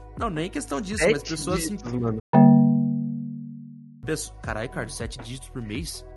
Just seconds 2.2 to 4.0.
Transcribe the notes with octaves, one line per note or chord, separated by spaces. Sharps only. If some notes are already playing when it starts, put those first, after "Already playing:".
D3 G3 A#3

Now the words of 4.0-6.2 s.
Pesso... Caralho, Ricardo, sete dígitos por mês?